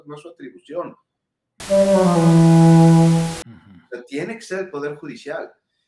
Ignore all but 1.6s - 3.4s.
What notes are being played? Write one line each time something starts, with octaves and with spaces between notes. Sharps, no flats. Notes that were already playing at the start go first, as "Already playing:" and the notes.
G3
G3
F#3
F3
E3